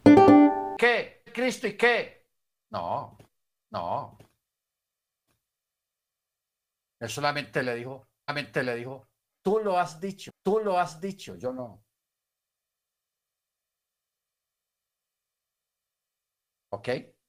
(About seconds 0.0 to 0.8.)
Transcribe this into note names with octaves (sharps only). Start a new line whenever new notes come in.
D4
G4
D4